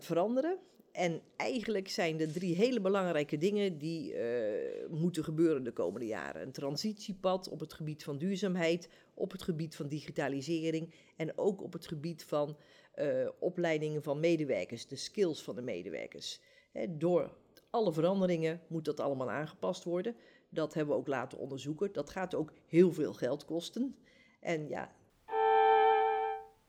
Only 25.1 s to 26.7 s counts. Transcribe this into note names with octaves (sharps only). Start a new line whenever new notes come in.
A4 G5